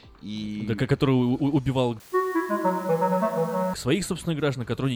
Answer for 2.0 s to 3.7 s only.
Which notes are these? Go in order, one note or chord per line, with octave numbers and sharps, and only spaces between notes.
F#4
E4
G#3
F#3
E3
F#3
F#3
A3
E3
F#3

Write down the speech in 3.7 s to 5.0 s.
своих собственных граждан, который